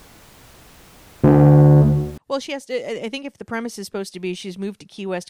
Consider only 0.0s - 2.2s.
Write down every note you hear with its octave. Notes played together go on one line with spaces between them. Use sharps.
D2